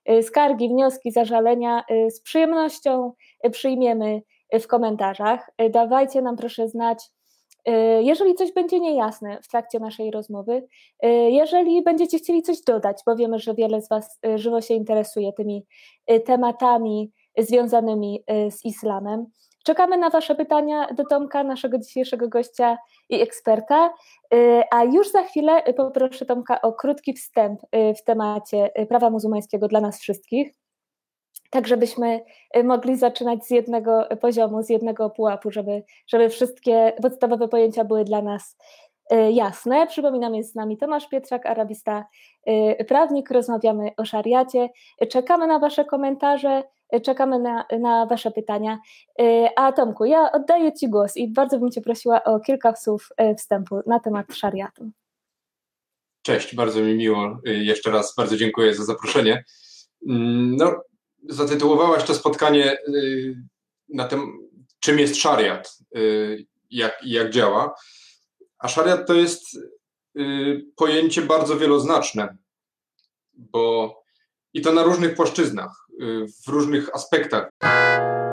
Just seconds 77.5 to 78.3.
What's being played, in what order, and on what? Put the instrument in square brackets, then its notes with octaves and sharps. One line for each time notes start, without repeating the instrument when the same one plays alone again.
[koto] B2 A#3 F4 G#4 [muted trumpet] B4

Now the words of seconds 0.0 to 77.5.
skargi, wnioski, zażalenia y, z przyjemnością y, przyjmiemy w komentarzach. Dawajcie nam proszę znać, jeżeli coś będzie niejasne w trakcie naszej rozmowy, jeżeli będziecie chcieli coś dodać, bo wiemy, że wiele z Was żywo się interesuje tymi tematami związanymi z islamem. Czekamy na Wasze pytania do Tomka, naszego dzisiejszego gościa i eksperta. A już za chwilę poproszę Tomka o krótki wstęp w temacie prawa muzułmańskiego dla nas wszystkich tak żebyśmy y, mogli zaczynać z jednego poziomu, z jednego pułapu, żeby, żeby wszystkie podstawowe pojęcia były dla nas y, jasne. Przypominam, jest z nami Tomasz Pietrzak, arabista, y, prawnik, rozmawiamy o szariacie. Czekamy na Wasze komentarze, czekamy na, na Wasze pytania. A Tomku, ja oddaję Ci głos i bardzo bym Cię prosiła o kilka słów wstępu na temat szariatu. Cześć, bardzo mi miło. Jeszcze raz bardzo dziękuję za zaproszenie. Mm, no, zatytułowałaś to spotkanie na tym, czym jest szariat, jak, jak działa. A szariat to jest pojęcie bardzo wieloznaczne, bo i to na różnych płaszczyznach, w różnych aspektach